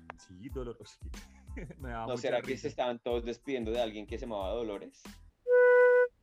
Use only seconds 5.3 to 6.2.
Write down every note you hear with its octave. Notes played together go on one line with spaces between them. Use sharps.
B4